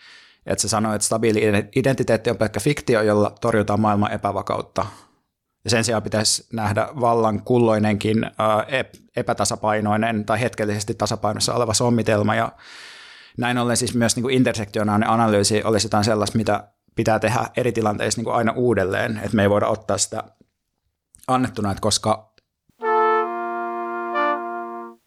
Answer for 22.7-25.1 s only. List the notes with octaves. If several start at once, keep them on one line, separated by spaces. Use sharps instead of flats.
A#3 F4 A4
D4 D5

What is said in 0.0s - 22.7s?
Et se sanoo, että stabiili identiteetti on pelkkä fiktio, jolla torjutaan maailman epävakautta. Ja sen sijaan pitäisi nähdä vallan kulloinenkin epätasapainoinen tai hetkellisesti tasapainossa oleva sommitelma ja näin ollen siis myös niin kuin intersektionaalinen analyysi olisi jotain sellaista, mitä pitää tehdä eri tilanteissa niin kuin aina uudelleen, että me ei voida ottaa sitä annettuna, että koska